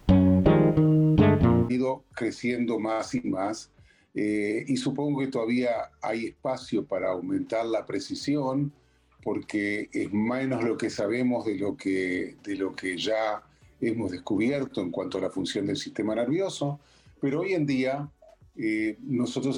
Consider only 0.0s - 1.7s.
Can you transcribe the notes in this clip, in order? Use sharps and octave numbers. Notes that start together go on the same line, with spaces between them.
F#2 C#4
D#3 F3 G3 G#3
D#3
G2 D3 G#3 A3
F2 A#2